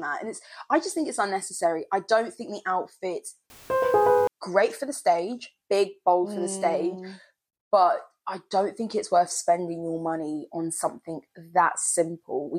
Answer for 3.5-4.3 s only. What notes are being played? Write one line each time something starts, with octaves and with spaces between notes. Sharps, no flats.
C5
B4
G#4
B4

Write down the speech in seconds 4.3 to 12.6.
great for the stage, big, bold for the stage, Mm. but I don't think it's worth spending your money on something that simple